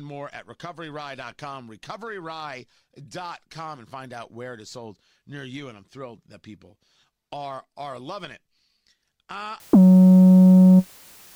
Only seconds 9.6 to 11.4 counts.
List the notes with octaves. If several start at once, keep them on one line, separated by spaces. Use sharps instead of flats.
F#3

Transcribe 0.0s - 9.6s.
more at recoveryrye.com, recoveryrye.com, and find out where it is sold near you. And I'm thrilled that people are are loving it. Uh,